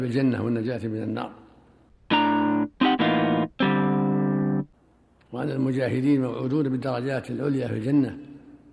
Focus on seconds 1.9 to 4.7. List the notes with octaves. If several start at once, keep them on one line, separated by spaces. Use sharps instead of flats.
A2 D4 A#5
C4 D#4 G4 F#5
A2 E3 A#3 B3 D#4 F4
D3 G3 C4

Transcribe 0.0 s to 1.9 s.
الجنة والنجاة من النار